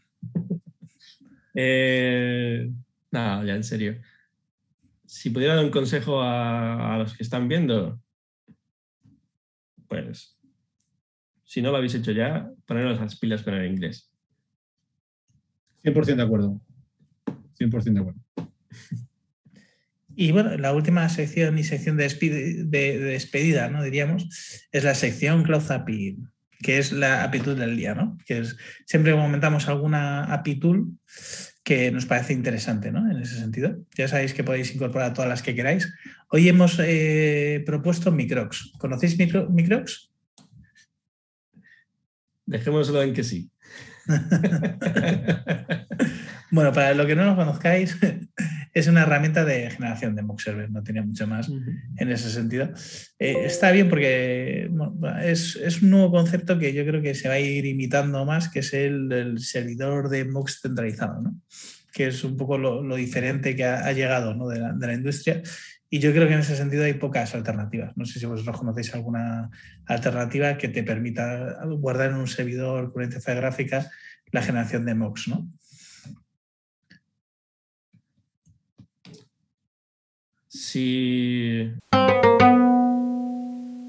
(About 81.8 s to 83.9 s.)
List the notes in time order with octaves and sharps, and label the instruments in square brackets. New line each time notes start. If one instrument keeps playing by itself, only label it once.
[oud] C4
B3
A#3
B3